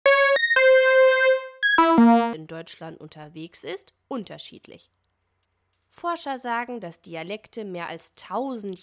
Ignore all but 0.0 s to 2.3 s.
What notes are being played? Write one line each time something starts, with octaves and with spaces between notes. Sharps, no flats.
C#5
A#6
C5
G#6
E4
A#3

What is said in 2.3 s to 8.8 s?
in Deutschland unterwegs ist, unterschiedlich. Forscher sagen, dass Dialekte mehr als tausend